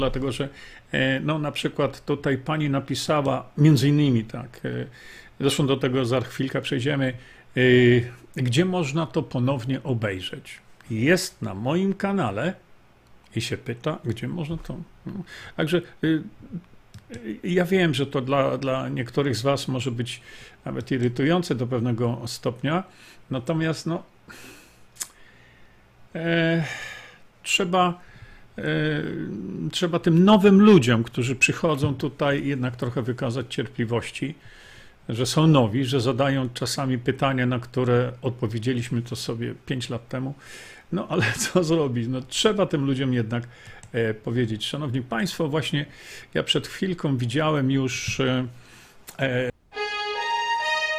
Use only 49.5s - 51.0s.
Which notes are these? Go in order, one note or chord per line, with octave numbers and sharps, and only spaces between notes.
G#4
A#5
D#5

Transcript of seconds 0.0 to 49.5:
Dlatego, że e, no, na przykład tutaj pani napisała, między innymi tak, e, zresztą do tego za chwilkę przejdziemy, e, gdzie można to ponownie obejrzeć. Jest na moim kanale i się pyta, gdzie można to. No. Także ja wiem, że to dla, dla niektórych z Was może być nawet irytujące do pewnego stopnia, natomiast no, e, trzeba E, trzeba tym nowym ludziom, którzy przychodzą tutaj, jednak trochę wykazać cierpliwości, że są nowi, że zadają czasami pytania, na które odpowiedzieliśmy to sobie 5 lat temu. No ale co zrobić? No, trzeba tym ludziom jednak powiedzieć. Szanowni Państwo, właśnie ja przed chwilką widziałem już e,